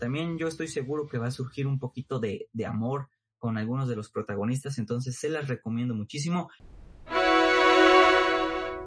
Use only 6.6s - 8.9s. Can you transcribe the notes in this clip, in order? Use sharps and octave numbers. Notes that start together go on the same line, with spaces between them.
E4 F#4 B4 C#5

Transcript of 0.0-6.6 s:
también yo estoy seguro que va a surgir un poquito de, de amor con algunos de los protagonistas, entonces se las recomiendo muchísimo.